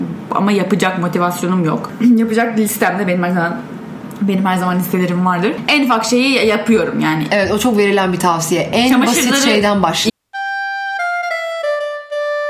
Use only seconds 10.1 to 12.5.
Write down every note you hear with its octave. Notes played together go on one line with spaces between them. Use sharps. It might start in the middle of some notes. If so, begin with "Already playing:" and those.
G5
F5
F5
E5
D5
D5
D5